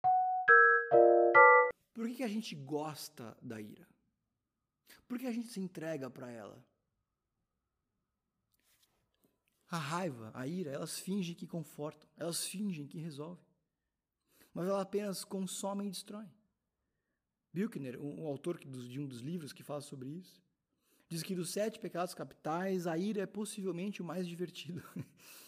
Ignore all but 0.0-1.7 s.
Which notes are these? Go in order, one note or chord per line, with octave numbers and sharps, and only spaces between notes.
F#5
A#4 E6 G6 G#6
F4 A#4 D5 D#5 F5
B4 C#5 A5 D6 F6 B6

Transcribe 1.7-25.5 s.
por que, que a gente gosta da ira? Por que a gente se entrega para ela? A raiva, a ira, elas fingem que confortam, elas fingem que resolvem. Mas elas apenas consomem e destroem. Buchner, um, um autor de um dos livros que fala sobre isso, diz que dos sete pecados capitais, a ira é possivelmente o mais divertido.